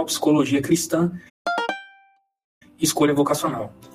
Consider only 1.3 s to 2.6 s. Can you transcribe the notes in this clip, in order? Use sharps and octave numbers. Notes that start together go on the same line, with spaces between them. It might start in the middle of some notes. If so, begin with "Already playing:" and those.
F5
A#4
G5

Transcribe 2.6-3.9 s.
e escolha vocacional.